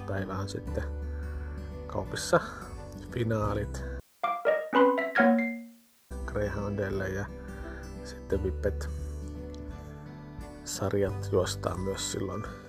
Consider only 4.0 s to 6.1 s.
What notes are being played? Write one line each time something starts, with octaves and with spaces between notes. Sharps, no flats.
F5 D6
A#4 D5 D#5
C4 C#4 B4 B5 C6
E5 B6
A#3 C#5 F#5 F6 G#6 A#6
C7